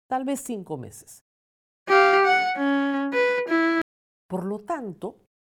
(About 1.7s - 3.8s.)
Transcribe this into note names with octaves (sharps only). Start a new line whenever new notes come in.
G4 F5
F#5
C#4
B4
E4